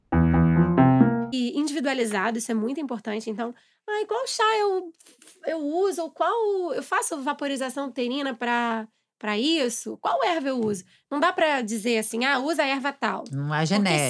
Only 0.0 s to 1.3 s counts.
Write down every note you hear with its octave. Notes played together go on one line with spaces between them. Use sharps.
E2
E2
F3
C3
A#3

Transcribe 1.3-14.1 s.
e individualizado, isso é muito importante. Então, ai, qual chá eu, eu uso? Ou qual. Eu faço vaporização uterina para para isso? Qual erva eu uso? Não dá para dizer assim, ah, usa a erva tal. Não é Porque genérico.